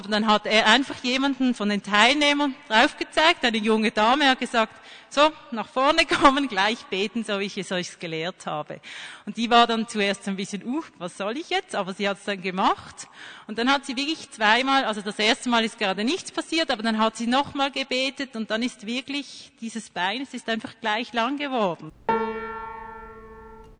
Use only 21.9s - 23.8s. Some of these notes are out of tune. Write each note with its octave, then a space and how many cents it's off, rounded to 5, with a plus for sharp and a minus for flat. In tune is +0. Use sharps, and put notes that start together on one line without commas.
A3 +0 A#4 -45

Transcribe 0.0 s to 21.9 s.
Aber dann hat er einfach jemanden von den Teilnehmern drauf gezeigt, eine junge Dame, hat gesagt, so, nach vorne kommen, gleich beten, so wie ich es euch gelehrt habe. Und die war dann zuerst ein bisschen, uh, was soll ich jetzt? Aber sie hat es dann gemacht. Und dann hat sie wirklich zweimal, also das erste Mal ist gerade nichts passiert, aber dann hat sie nochmal gebetet und dann ist wirklich dieses Bein, es ist einfach gleich lang geworden.